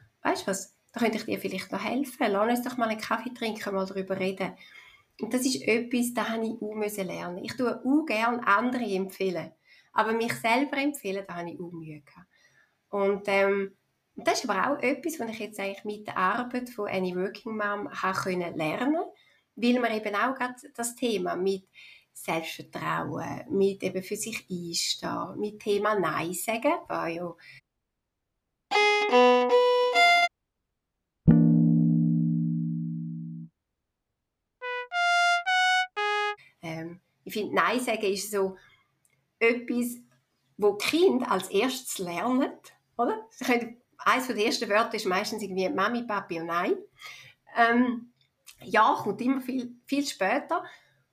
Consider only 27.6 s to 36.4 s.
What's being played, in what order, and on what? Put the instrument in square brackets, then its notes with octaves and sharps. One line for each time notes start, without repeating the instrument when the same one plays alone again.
[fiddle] G#4
B3
B4
F5
[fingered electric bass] E3 A#3 B3 D4
[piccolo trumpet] B4
F5
F#5
G#4